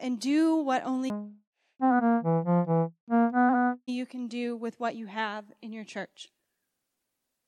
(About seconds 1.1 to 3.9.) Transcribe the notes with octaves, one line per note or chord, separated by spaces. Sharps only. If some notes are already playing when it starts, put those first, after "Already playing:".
Already playing: G#3
C4
B3
A#3
E3
F3
E3
A#3
B3
C4
B3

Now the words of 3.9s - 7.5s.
you can do with what you have in your church.